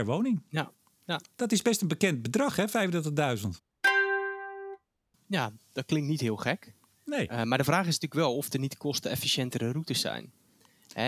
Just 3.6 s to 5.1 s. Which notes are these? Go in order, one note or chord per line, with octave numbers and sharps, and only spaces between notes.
G4 C6